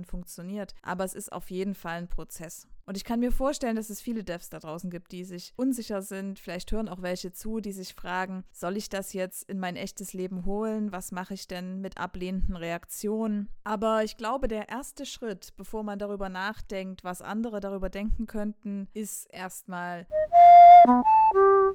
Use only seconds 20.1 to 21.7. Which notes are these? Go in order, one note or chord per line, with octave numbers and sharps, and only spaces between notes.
D#5
F5
B3
A5
G4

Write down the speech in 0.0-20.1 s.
funktioniert, aber es ist auf jeden Fall ein Prozess. Und ich kann mir vorstellen, dass es viele Devs da draußen gibt, die sich unsicher sind. Vielleicht hören auch welche zu, die sich fragen, soll ich das jetzt in mein echtes Leben holen? Was mache ich denn mit ablehnenden Reaktionen? Aber ich glaube, der erste Schritt, bevor man darüber nachdenkt, was andere darüber denken könnten, ist erstmal